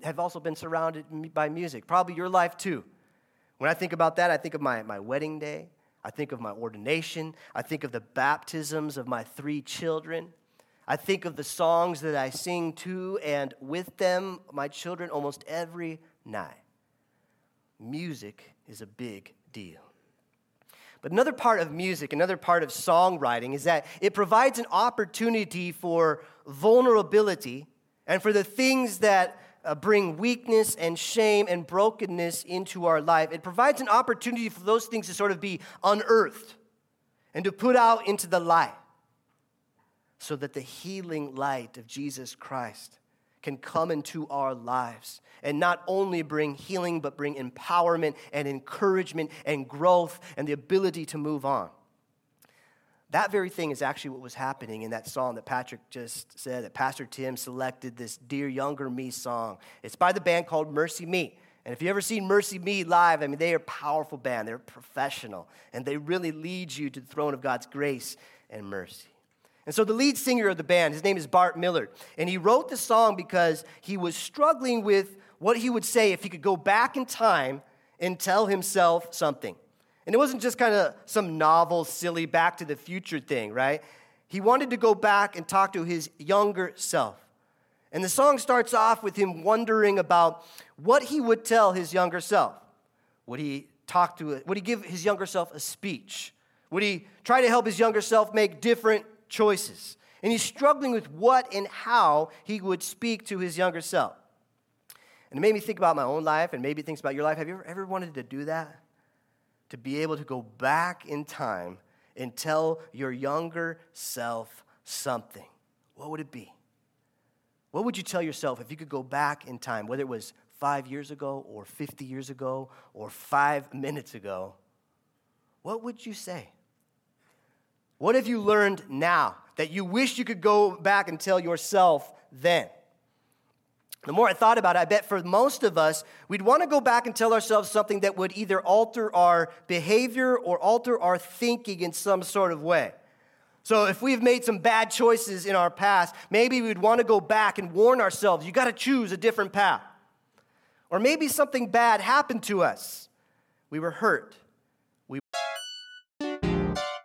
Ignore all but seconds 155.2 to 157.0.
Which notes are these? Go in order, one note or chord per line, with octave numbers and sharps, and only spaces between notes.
C#5 E5 F5 G#5
F#6
D4 F#4
A#1 D#2 D3 F3 G#3 G4
D5 F5 F#5 C6